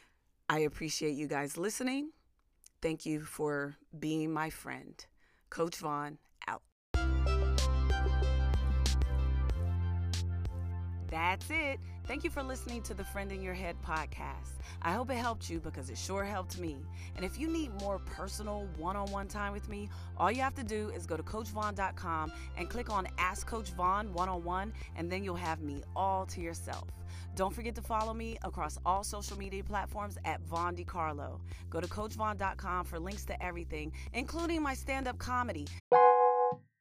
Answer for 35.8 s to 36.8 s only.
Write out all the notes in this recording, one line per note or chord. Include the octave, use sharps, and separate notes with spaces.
B4 F#5 G#5 C6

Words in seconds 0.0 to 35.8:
I appreciate you guys listening. Thank you for being my friend. Coach Von That's it. Thank you for listening to the Friend in Your Head podcast. I hope it helped you because it sure helped me. And if you need more personal one on one time with me, all you have to do is go to CoachVon.com and click on Ask Coach Von one on one, and then you'll have me all to yourself. Don't forget to follow me across all social media platforms at Von Decarlo. Go to CoachVon.com for links to everything, including my stand up comedy.